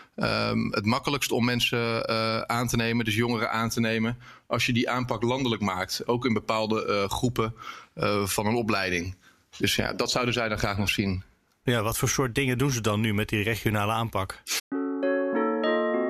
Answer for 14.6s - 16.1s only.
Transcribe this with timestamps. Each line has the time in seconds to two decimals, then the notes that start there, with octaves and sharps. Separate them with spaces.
14.72 C#4 F#4 A4
15.03 C#4 F#4 A4 C#5
15.33 A#3 D#4 A4
15.64 A#3 F4 A4 D#5
15.94 C4 F#4